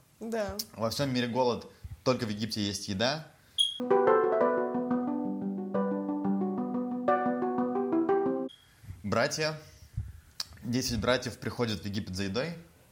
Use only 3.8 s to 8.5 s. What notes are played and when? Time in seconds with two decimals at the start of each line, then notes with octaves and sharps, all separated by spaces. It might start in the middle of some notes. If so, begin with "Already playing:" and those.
Already playing: B3
3.91 F#4 G4 B4
4.07 F#4 A4 C5
4.24 F#4
4.32 E5
4.41 B3 B4 D5
4.57 F#4
4.74 B3
4.91 B3
5.07 D4
5.25 G3
5.42 G3
5.58 F#4
5.74 G3 B4 D5
5.91 D4
6.09 D4
6.24 G3
6.41 F#4
6.58 B3
6.74 B3
6.91 B3
7.08 F#4 D5 F#5
7.26 B3
7.42 F#4
7.58 B3
7.75 G4
7.92 E4
8.09 G4
8.26 C4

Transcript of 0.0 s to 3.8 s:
Да. Во всем мире голод, только в Египте есть еда.